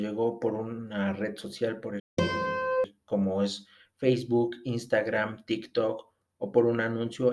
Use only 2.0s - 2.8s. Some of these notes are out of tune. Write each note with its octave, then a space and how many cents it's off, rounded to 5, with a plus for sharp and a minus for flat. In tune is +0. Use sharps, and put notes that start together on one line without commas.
C5 -20